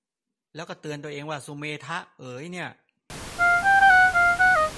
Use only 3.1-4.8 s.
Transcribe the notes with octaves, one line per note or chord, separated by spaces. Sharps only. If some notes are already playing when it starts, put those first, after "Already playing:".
F5
G5
G5
F#5
F5
F#5
D#5